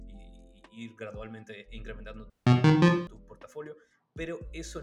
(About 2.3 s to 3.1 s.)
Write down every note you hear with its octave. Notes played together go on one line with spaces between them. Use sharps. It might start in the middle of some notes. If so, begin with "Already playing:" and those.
B2
D#3
F3